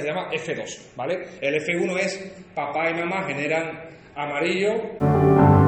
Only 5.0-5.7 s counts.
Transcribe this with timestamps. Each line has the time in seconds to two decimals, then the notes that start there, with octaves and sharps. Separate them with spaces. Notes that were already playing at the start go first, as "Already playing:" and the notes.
Already playing: F#2 D3 A3 D5
5.15 G4
5.36 G2 D3 A3 C4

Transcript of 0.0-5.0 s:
se llama F2, ¿vale? El F1 es papá y mamá generan amarillo